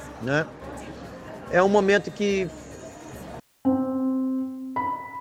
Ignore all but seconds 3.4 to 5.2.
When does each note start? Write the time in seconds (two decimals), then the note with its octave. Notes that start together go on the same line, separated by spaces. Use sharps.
3.65 C4
4.76 B5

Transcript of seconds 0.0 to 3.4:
Né? É um momento que